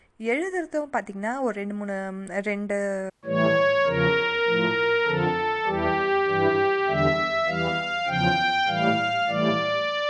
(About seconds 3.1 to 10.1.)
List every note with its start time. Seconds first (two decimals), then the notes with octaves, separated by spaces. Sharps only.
3.25 A2 E3 G3 C#5
3.85 E2 C#3 F3 A#4
4.45 A2 F3
5.05 F2 D3 F3 A4
5.65 E2 E3 G3 G4
6.26 G2 E3 G3
6.86 E2 D3 G3 E5
7.46 E2 E3 G3 F5
8.07 E2 C#3 F3 G5
8.67 A2 E3 G3 F5
9.27 A2 E3 G3 D5